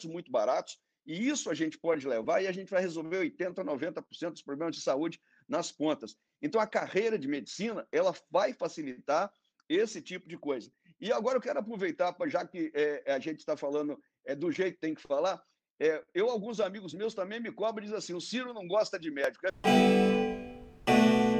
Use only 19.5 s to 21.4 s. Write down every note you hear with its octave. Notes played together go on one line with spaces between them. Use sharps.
D3 G3 B3 E4
B2 A3 D4 F#4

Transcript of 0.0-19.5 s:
muito baratos, e isso a gente pode levar e a gente vai resolver 80%, 90% dos problemas de saúde nas pontas. Então, a carreira de medicina, ela vai facilitar esse tipo de coisa. E agora eu quero aproveitar, já que é, a gente está falando é, do jeito que tem que falar, é, eu, alguns amigos meus também me cobram e dizem assim, o Ciro não gosta de médico, é